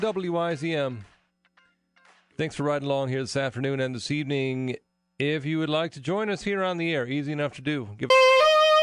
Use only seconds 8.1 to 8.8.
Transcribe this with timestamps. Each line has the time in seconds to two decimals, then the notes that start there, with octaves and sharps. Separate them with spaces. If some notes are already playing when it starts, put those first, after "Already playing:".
Already playing: C5
8.40 D#5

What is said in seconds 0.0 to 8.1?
WIZM. Thanks for riding along here this afternoon and this evening. If you would like to join us here on the air, easy enough to do. Give